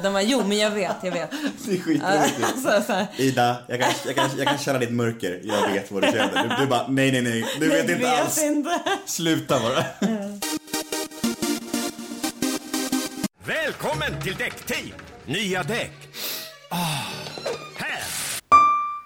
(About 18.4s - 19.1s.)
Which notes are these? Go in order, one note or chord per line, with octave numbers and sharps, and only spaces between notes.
D6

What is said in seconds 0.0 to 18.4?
De bara, jo men jag vet, jag vet. Det är skitroligt. Alltså, Ida, jag kan, jag, kan, jag kan känna ditt mörker. Jag vet vad du känner. Du, du bara, nej, nej, nej. Du vet nej, inte alls. inte. Sluta bara. Välkommen till Däckteam! Nya däck. Ah, här!